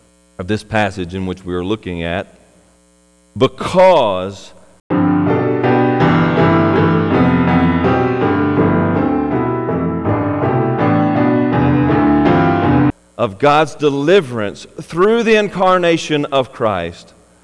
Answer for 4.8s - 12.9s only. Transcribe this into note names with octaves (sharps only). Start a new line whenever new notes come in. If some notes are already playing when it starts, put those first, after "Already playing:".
G2 D3 F3 C4
B2 G3 D4 A4
B2 B3 D4 G4
G1 G2 E3
G1 G2 E3 A3 E4
G2 E3 A3
F2 C3 F3 B3
F2 E3 B3
B2 G3 C4 G4
G2 D3 A3
G1 G2 F3 A3 E4
D2 D3 A3 C4
B2 G3 B3 E4
F2 E3 A3 E4
A1 G2 D3 A3 D4
C2 B2 A3 E4 G4
A2 E3 B3 D4
B2 B3 D4
F1 E2 D3
D2 D3 A3 E4
G2 E3 G3 C4 F4
F1 E2 D3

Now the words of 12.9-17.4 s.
of God's deliverance through the incarnation of Christ,